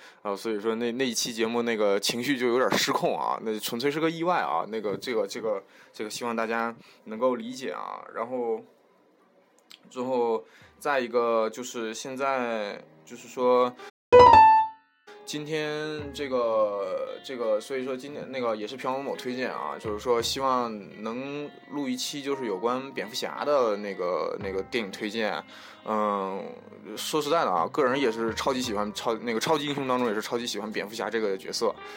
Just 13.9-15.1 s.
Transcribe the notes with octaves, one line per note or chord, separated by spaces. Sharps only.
B4
B5
A#5
A5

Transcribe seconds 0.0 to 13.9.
然后，所以说那那一期节目那个情绪就有点失控啊，那纯粹是个意外啊，那个这个这个这个希望大家能够理解啊。然后之后再一个就是现在就是说